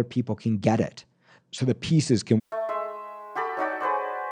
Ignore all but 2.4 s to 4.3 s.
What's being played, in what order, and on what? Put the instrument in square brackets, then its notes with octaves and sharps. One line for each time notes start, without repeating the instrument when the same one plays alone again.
[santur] A3
G#3 E5
F#4 G4 A4 B5
F#3 D#4 F#4 D5
G#4 B4 C5 D5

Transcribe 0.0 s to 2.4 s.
people can get it, so the pieces can